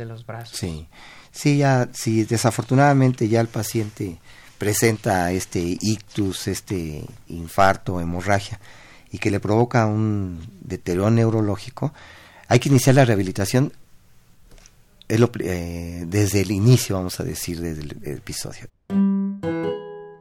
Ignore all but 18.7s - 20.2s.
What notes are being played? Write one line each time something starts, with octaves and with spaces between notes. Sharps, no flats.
G3
E3
G#4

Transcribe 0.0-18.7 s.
de los brazos. Sí, sí, ya, sí, desafortunadamente ya el paciente presenta este ictus, este infarto, hemorragia, y que le provoca un deterioro neurológico, hay que iniciar la rehabilitación eh, desde el inicio, vamos a decir, desde el, episodio,